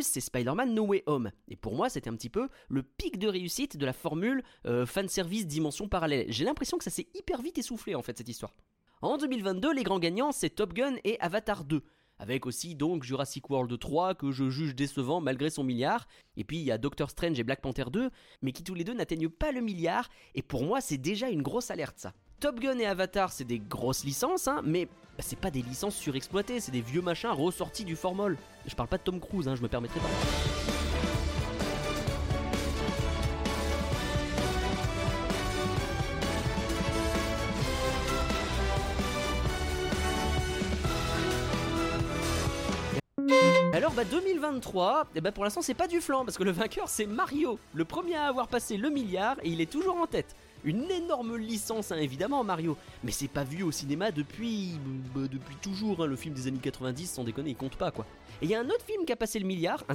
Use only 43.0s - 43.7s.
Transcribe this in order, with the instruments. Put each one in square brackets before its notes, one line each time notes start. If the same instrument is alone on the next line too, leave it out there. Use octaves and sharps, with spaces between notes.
[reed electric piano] C#4
[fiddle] C5
[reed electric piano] F3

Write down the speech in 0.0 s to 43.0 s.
c'est Spider-Man No Way Home. Et pour moi, c'était un petit peu le pic de réussite de la formule euh, fanservice dimension parallèle. J'ai l'impression que ça s'est hyper vite essoufflé en fait cette histoire. En 2022, les grands gagnants, c'est Top Gun et Avatar 2 avec aussi donc Jurassic World 3 que je juge décevant malgré son milliard, et puis il y a Doctor Strange et Black Panther 2, mais qui tous les deux n'atteignent pas le milliard, et pour moi c'est déjà une grosse alerte ça. Top Gun et Avatar c'est des grosses licences, hein, mais bah, c'est pas des licences surexploitées, c'est des vieux machins ressortis du formol. Je parle pas de Tom Cruise, hein, je me permettrai pas. Et